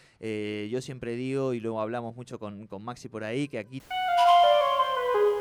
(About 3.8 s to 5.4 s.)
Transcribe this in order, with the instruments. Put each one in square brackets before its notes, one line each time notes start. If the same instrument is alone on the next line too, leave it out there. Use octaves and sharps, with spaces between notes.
[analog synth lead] F#5
F5
[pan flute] B5
[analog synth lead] F5 [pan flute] C6
[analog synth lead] D5
C#5
C5
B4
G#4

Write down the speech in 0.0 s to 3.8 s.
Eh, yo siempre digo, y luego hablamos mucho con, con Maxi por ahí, que aquí